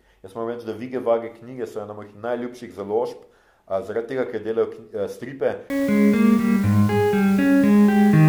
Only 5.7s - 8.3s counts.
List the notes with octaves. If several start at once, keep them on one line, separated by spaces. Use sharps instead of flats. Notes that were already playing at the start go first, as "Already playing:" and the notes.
Already playing: C#4
G#3
A#3
G3
G#2
G#4
G3
C#4
G#3
G4
D#3